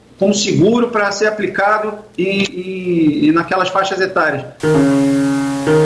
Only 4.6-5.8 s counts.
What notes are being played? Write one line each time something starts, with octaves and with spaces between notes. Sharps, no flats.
D#3
C#3
D#3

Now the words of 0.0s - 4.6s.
com seguro para ser aplicado em, em, naquelas faixas etárias.